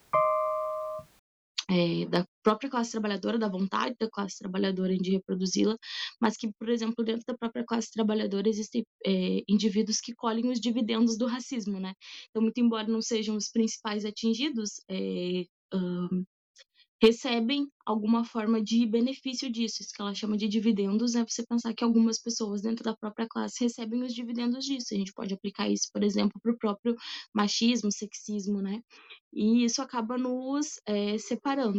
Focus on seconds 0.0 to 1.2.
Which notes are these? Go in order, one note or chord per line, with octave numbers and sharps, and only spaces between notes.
D#5 C6 D6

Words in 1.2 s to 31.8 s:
é, da própria classe trabalhadora, da vontade da classe trabalhadora de reproduzi-la, mas que, por exemplo, dentro da própria classe trabalhadora existem é, indivíduos que colhem os dividendos do racismo, né? Então, muito embora não sejam os principais atingidos, é, um, recebem alguma forma de benefício disso, isso que ela chama de dividendos, é você pensar que algumas pessoas dentro da própria classe recebem os dividendos disso. A gente pode aplicar isso, por exemplo, para o próprio machismo, sexismo, né? E isso acaba nos é, separando.